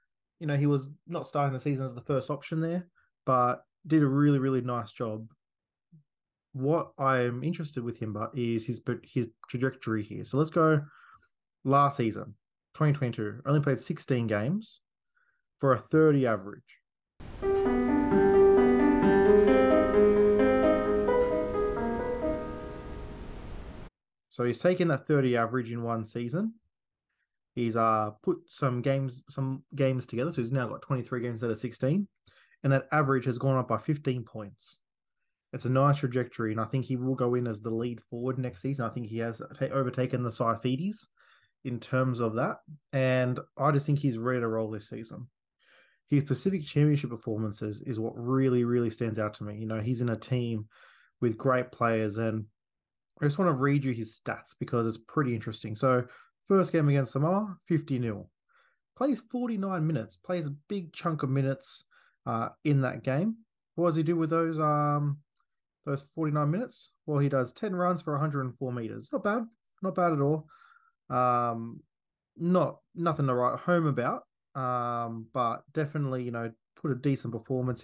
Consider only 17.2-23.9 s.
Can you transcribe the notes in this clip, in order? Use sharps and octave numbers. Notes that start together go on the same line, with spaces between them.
G4
B3
D4
G3
G4
B3
D4
G3
G#3
C4
D#4
G#3
G#3
C4
D#4
G#3
B4
D#4
G#4
A#3
B4
D#4